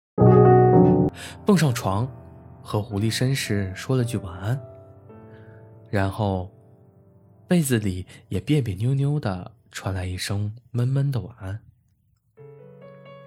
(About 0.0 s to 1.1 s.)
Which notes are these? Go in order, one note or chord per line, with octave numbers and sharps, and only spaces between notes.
B1 B2 F#3 G#4
F#4
G#4
F#4
F1 F2 D3 F#3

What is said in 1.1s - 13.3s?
蹦上床，和狐狸绅士说了句晚安，然后被子里也别别扭扭的传来一声闷闷的晚安。